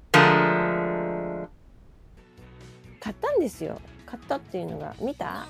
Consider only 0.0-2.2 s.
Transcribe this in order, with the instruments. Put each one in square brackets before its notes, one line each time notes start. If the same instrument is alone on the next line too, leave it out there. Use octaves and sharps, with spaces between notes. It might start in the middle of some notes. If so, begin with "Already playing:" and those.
[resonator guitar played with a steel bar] D3 F3 G#3 A3 A#4